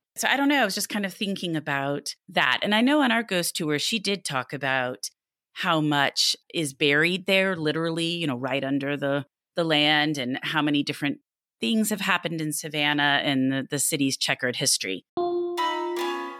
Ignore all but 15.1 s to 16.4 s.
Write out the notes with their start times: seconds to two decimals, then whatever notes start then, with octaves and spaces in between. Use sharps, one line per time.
15.17 F4
15.57 D#4 B5 E6
15.96 A#3 B3 C#4